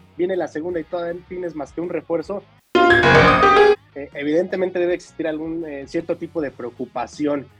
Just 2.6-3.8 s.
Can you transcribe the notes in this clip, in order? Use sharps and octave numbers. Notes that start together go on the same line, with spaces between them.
F4
G#6
F#1
A#1
D#6
G4
G#4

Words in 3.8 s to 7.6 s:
eh, evidentemente debe existir algún eh, cierto tipo de preocupación.